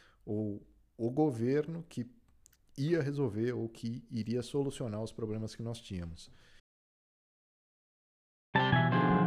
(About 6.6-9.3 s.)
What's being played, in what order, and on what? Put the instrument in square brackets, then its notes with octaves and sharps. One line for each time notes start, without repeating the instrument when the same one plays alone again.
[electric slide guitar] C3 C4 G4 [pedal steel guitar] G3 A5
[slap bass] B2 [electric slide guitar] E3 [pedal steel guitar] E5 G#5
[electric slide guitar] D3 D#3 F3 [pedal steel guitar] G#4 C5
[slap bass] F#3 G3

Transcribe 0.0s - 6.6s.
ou o governo que ia resolver ou que iria solucionar os problemas que nós tínhamos.